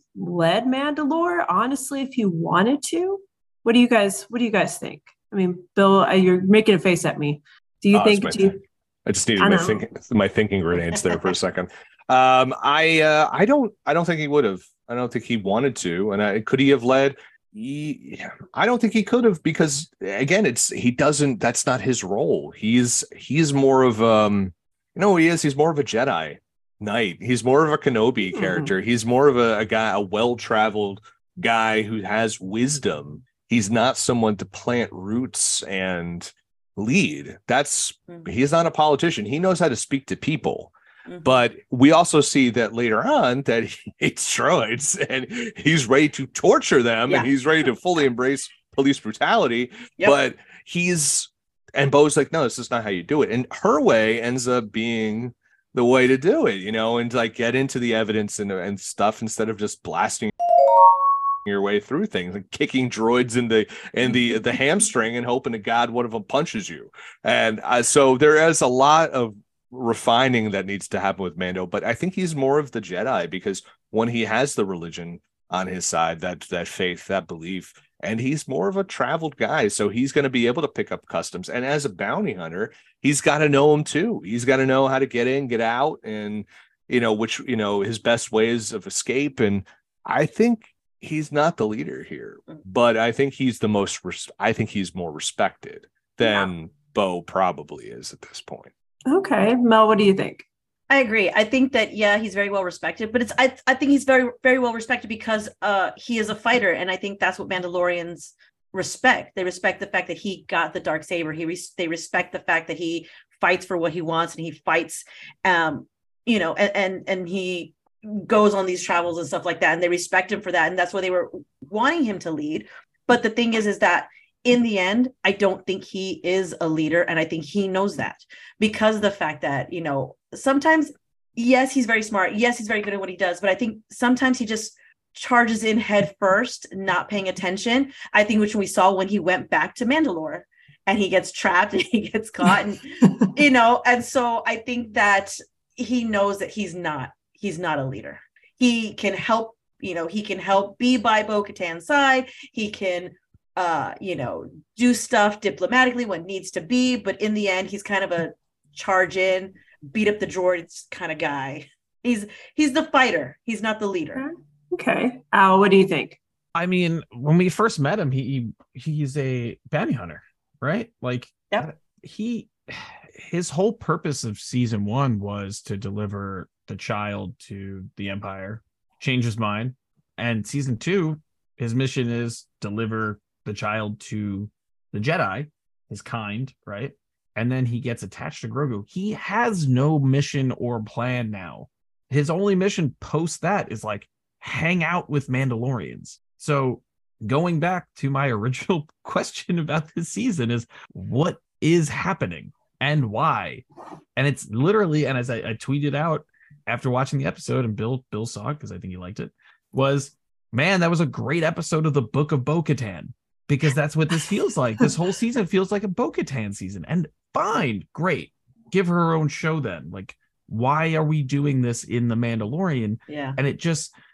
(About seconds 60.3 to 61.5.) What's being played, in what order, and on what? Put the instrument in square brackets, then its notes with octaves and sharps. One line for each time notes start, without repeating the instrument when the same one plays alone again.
[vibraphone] F5
E5
C#5
A#5
C#6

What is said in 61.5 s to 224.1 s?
your way through things and kicking droids in the in the the hamstring and hoping to God one of them punches you. And uh, so there is a lot of refining that needs to happen with Mando, but I think he's more of the Jedi because when he has the religion on his side, that that faith, that belief, and he's more of a traveled guy, so he's going to be able to pick up customs. And as a bounty hunter, he's got to know them too. He's got to know how to get in, get out, and you know which you know his best ways of escape. And I think he's not the leader here, but I think he's the most. Res- I think he's more respected than Bo probably is at this point. Okay, Mel, what do you think? I agree. I think that yeah, he's very well respected, but it's I I think he's very very well respected because uh he is a fighter, and I think that's what Mandalorians respect. They respect the fact that he got the dark saber. He res- they respect the fact that he fights for what he wants and he fights, um, you know, and and and he goes on these travels and stuff like that, and they respect him for that, and that's why they were wanting him to lead. But the thing is, is that in the end, I don't think he is a leader, and I think he knows that because of the fact that you know sometimes yes he's very smart. Yes he's very good at what he does but i think sometimes he just charges in head first not paying attention. I think which we saw when he went back to mandalore and he gets trapped and he gets caught and you know and so i think that he knows that he's not he's not a leader. He can help you know he can help be by bo-katan's side. He can uh you know do stuff diplomatically when needs to be but in the end he's kind of a charge in beat up the droids kind of guy he's he's the fighter he's not the leader Okay, Al, what do you think? I mean, when we first met him, he he's a bounty hunter, right? Like, Yep. he his whole purpose of season one was to deliver the child to the Empire, change his mind, and season two, his mission is deliver the child to the Jedi, his kind, right? And then he gets attached to Grogu. He has no mission or plan now. His only mission post that is like hang out with Mandalorians. So going back to my original question about this season is what is happening and why? And it's literally, and as I, I tweeted out after watching the episode, and Bill Bill saw it because I think he liked it, was man, that was a great episode of the Book of Bo-Katan because that's what this feels like. this whole season feels like a Bo-Katan season, and fine, great, give her her own show then. Like, why are we doing this in the Mandalorian? yeah and it just